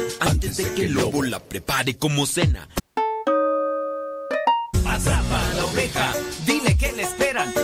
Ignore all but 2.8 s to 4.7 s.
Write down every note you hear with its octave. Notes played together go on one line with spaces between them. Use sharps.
A4
D#4 C#5 D#6
D5 D#5
A#5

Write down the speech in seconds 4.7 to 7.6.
Atrapa la oveja, dile que le esperan.